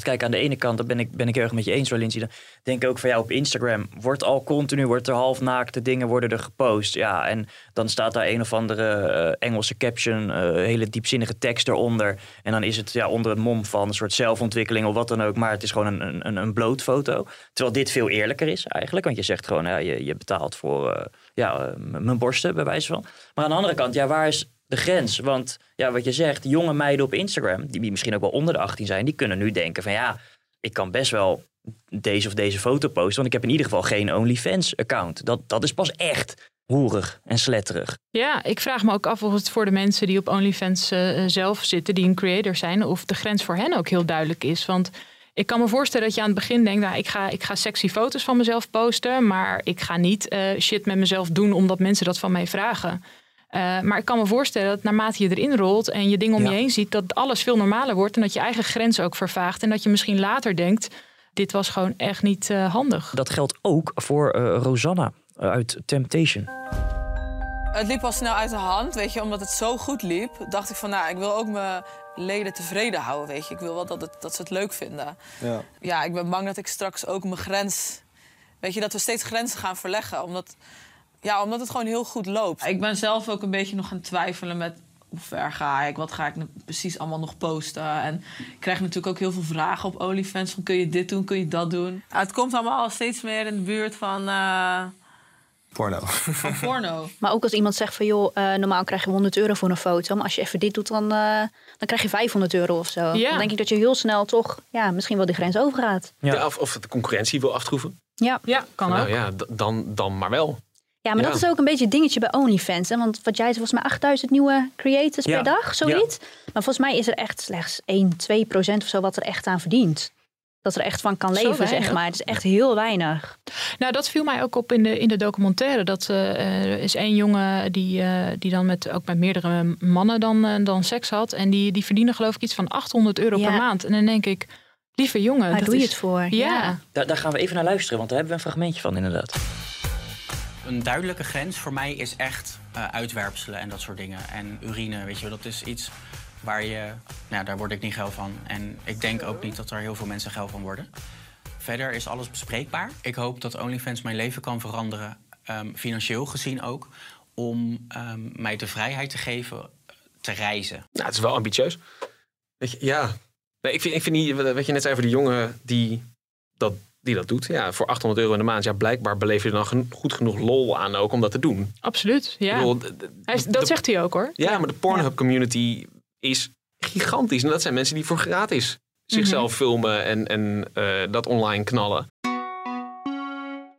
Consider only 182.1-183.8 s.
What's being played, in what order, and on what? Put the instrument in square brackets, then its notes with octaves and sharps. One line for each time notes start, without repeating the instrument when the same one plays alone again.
[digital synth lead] B3 [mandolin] F#4
[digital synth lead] B3
C#4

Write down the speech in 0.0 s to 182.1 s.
Kijk, aan de ene kant, dan ben ik, ben ik erg met je eens, Lindsay. Dan denk ik ook van jou op Instagram. Wordt al continu, wordt er halfnaakte dingen worden er gepost. Ja, en dan staat daar een of andere uh, Engelse caption, uh, hele diepzinnige tekst eronder. En dan is het ja, onder het mom van een soort zelfontwikkeling of wat dan ook. Maar het is gewoon een, een, een bloot foto. Terwijl dit veel eerlijker is eigenlijk. Want je zegt gewoon, ja, je, je betaalt voor uh, ja, mijn borsten, bij wijze van. Maar aan de andere kant, ja, waar is de grens. Want ja, wat je zegt, jonge meiden op Instagram, die misschien ook wel onder de 18 zijn, die kunnen nu denken van ja, ik kan best wel deze of deze foto posten, want ik heb in ieder geval geen OnlyFans account. Dat, dat is pas echt hoerig en sletterig. Ja, ik vraag me ook af of het voor de mensen die op OnlyFans uh, zelf zitten, die een creator zijn, of de grens voor hen ook heel duidelijk is. Want ik kan me voorstellen dat je aan het begin denkt, nou, ik, ga, ik ga sexy foto's van mezelf posten, maar ik ga niet uh, shit met mezelf doen omdat mensen dat van mij vragen. Uh, maar ik kan me voorstellen dat naarmate je erin rolt en je dingen om je heen ziet, dat alles veel normaler wordt en dat je eigen grens ook vervaagt. En dat je misschien later denkt, dit was gewoon echt niet uh, handig. Dat geldt ook voor uh, Rosanna uit Temptation. Het liep al snel uit de hand, weet je, omdat het zo goed liep. Dacht ik van, nou, ik wil ook mijn leden tevreden houden, weet je. Ik wil wel dat, het, dat ze het leuk vinden. Ja. ja, ik ben bang dat ik straks ook mijn grens... Weet je, dat we steeds grenzen gaan verleggen. Omdat ja, omdat het gewoon heel goed loopt. Ik ben zelf ook een beetje nog gaan twijfelen met hoe ver ga ik? Wat ga ik nu precies allemaal nog posten? En ik krijg natuurlijk ook heel veel vragen op OnlyFans. Van kun je dit doen, kun je dat doen? het komt allemaal steeds meer in de buurt van... Uh, porno. Van porno. maar ook als iemand zegt van joh, uh, normaal krijg je 100 euro voor een foto. Maar als je even dit doet, dan, uh, dan krijg je 500 euro of zo. Ja. Dan denk ik dat je heel snel toch ja, misschien wel die grens overgaat. Ja. ja of, of de concurrentie wil aftroeven. Ja, ja kan nou, ook. Ja, dan, dan maar wel. Ja, maar dat is ook een beetje een dingetje bij OnlyFans. Hè? Want wat jij zei, volgens mij 8000 nieuwe creators per dag, zoiets. Maar volgens mij is er echt slechts 1, 2 procent of zo wat er echt aan verdient. Dat er echt van kan leven, zeg maar. Het is echt heel weinig. Nou, dat viel mij ook op in de, in de documentaire. Dat uh, er is één jongen die, uh, die dan met, ook met meerdere mannen dan, uh, dan seks had. En die, die verdienen geloof ik iets van 800 euro per maand. En dan denk ik, lieve jongen. Waar doe je het voor? Ja. Daar, daar gaan we even naar luisteren, want daar hebben we een fragmentje van inderdaad. Een duidelijke grens voor mij is echt uh, uitwerpselen en dat soort dingen. En urine, weet je dat is iets waar je... Nou, daar word ik niet geil van. En ik denk ook niet dat er heel veel mensen geil van worden. Verder is alles bespreekbaar. Ik hoop dat OnlyFans mijn leven kan veranderen, um, financieel gezien ook... om um, mij de vrijheid te geven te reizen. Nou, het is wel ambitieus. Weet je, ja. Nee, ik, vind, ik vind niet, wat je net zei over die jongen die dat die dat doet. Ja, voor 800 euro in de maand. Ja, blijkbaar beleef je er dan goed genoeg lol aan ook om dat te doen. Absoluut, ja. dat zegt hij ook hoor. Ja, maar de Pornhub community is gigantisch. En dat zijn mensen die voor gratis zichzelf mhm. filmen en, en uh, dat online knallen.